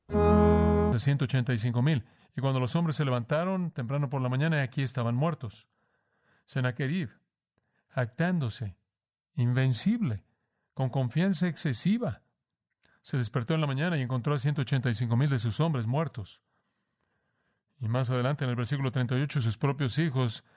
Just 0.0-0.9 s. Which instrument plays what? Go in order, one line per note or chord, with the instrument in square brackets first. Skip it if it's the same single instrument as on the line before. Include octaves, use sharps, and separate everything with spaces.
[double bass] E2 G#3